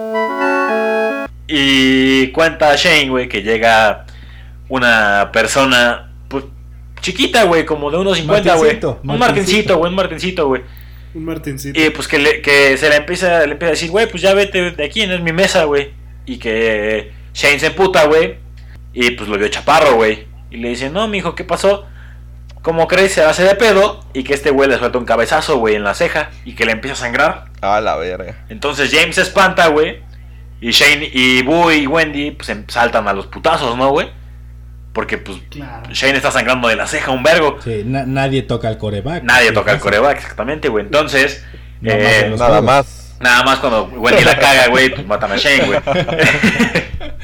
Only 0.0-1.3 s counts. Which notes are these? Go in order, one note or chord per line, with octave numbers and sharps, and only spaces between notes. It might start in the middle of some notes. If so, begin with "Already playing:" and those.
Already playing: A3
B5
C#4 F#4
A5
A3 G#5
C#4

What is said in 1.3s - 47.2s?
Y cuenta Shane, güey, que llega una persona, pues, chiquita, güey, como de unos 50, güey. Martincito, Un Martincito. güey, un martincito, güey. Un Martincito. Y pues que, le, que se le empieza, le empieza a decir, güey, pues ya vete de aquí, no es mi mesa, güey. Y que Shane se emputa, güey. Y pues lo vio chaparro, güey. Y le dice, no, mijo, ¿qué pasó? ¿Cómo crees? Se hace de pedo. Y que este güey le suelta un cabezazo, güey, en la ceja. Y que le empieza a sangrar. A la verga. Entonces James se espanta, güey. Y Shane y Boo y Wendy, pues em- saltan a los putazos, ¿no, güey? Porque pues Claro. Shane está sangrando de la ceja un vergo. Sí, na- nadie toca el coreback. Nadie toca el coreback, exactamente, güey. Entonces, Nada más eh, Nada juegos. más. Nada más cuando Wendy la caga, güey, pues matan a Shane, güey.